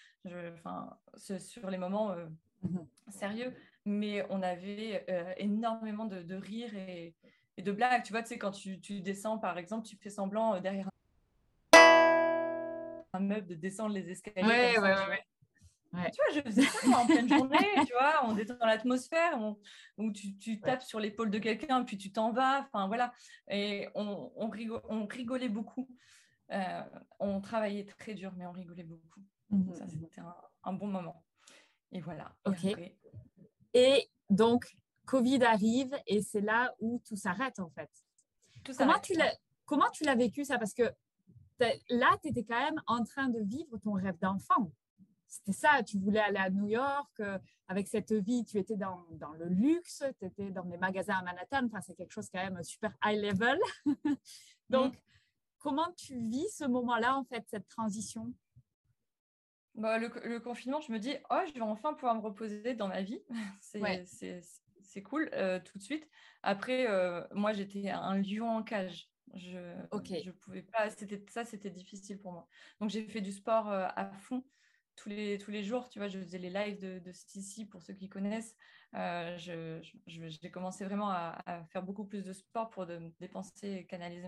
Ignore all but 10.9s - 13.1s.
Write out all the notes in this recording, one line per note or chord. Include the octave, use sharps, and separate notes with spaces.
B2 E4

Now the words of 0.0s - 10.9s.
enfin, sur les moments sérieux, mais on avait euh, énormément de, de rires et, de blagues. Tu vois, tu sais, quand tu, tu, descends, par exemple, tu fais semblant euh, derrière